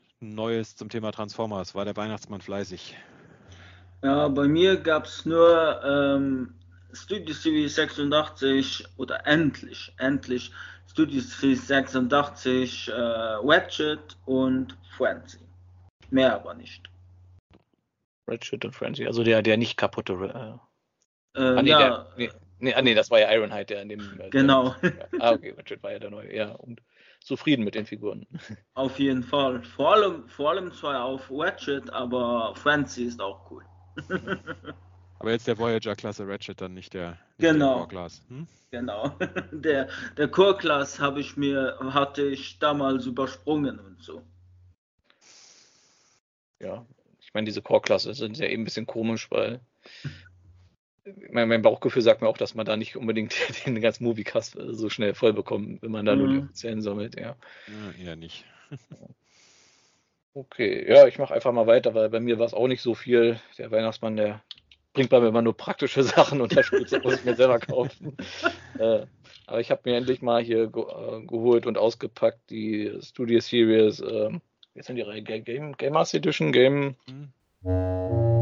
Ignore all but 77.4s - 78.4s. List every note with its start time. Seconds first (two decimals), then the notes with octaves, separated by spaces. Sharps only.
77.64 F#2
78.09 A#2